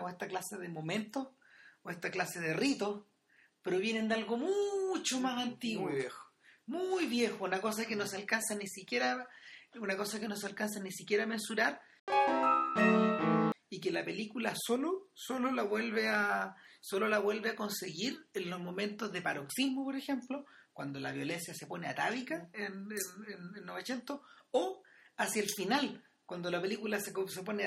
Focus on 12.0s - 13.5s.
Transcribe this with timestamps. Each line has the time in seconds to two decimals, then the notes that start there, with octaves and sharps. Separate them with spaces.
12.08 G4 C#5 G#5
12.27 C4 E4 A#5
12.43 D#6 E6
12.75 F#3 A3 D#5 A#6 E7
13.19 D#3 E3 A3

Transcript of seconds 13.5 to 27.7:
y que la película solo, solo la vuelve a, solo la vuelve a conseguir en los momentos de paroxismo, por ejemplo, cuando la violencia se pone atávica en, en, en 900, o hacia el final, cuando la película se, se pone